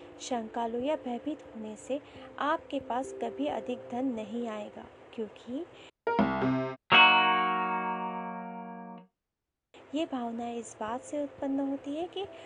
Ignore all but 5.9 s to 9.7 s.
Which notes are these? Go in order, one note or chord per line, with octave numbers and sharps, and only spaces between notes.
A#4
C2
C3
F#3 A#3 D#4 F#4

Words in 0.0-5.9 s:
शंकालु या भयभीत होने से आपके पास कभी अधिक धन नहीं आएगा। क्योंकि